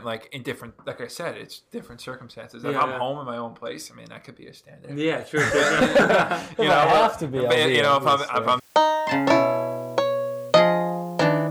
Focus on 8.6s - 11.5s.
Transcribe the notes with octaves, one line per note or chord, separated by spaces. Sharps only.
D#4
C#3 A5 C6
B2 E4 A4 C#5
C#5
F3 F4 G#4 D#5
D#3 E3 D4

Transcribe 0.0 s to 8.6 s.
Like in different, like I said, it's different circumstances. If Yeah, I'm yeah. home in my own place, I mean, that could be a stand-in. yeah, sure. sure, sure. You If know, I have to be, If, I'll be you know, if I'm, if